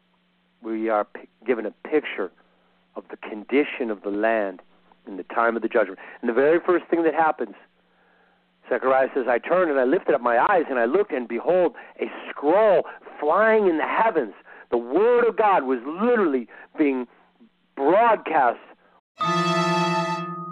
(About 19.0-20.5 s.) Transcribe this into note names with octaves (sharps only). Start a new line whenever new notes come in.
E3 F3 E5 A5 D#6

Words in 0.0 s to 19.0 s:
we are p- given a picture of the condition of the land in the time of the judgment. And the very first thing that happens, Zechariah says, I turned and I lifted up my eyes and I looked, and behold, a scroll flying in the heavens. The Word of God was literally being broadcast,